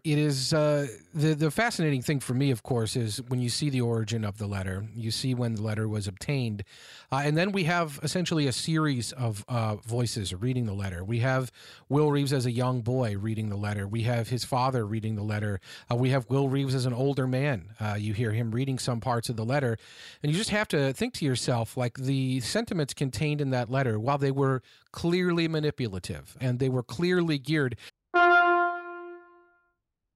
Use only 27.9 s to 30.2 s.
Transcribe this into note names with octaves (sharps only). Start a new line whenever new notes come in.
F4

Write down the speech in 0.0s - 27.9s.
It is uh, the the fascinating thing for me, of course, is when you see the origin of the letter, you see when the letter was obtained, uh, and then we have essentially a series of uh, voices reading the letter. We have Will Reeves as a young boy reading the letter. We have his father reading the letter. Uh, we have Will Reeves as an older man. Uh, you hear him reading some parts of the letter, and you just have to think to yourself, like the sentiments contained in that letter, while they were clearly manipulative and they were clearly geared.